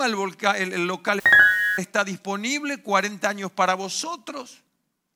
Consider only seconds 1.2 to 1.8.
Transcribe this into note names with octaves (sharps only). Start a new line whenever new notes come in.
A#6
G#6
F#6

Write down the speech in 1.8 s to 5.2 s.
está disponible, 40 años para vosotros.